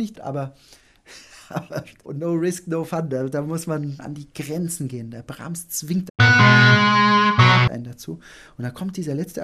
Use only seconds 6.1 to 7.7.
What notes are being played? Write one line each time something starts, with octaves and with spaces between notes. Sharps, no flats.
A#2 B3
B2 G#3
B2 F#3